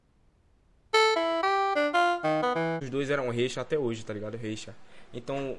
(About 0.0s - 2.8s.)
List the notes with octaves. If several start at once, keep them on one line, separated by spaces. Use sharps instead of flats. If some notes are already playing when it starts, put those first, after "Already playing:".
A4
E4
G4
D4
F4
D#3
B3
E3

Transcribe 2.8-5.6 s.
os dois eram reixa até hoje, tá ligado? Reixa. Então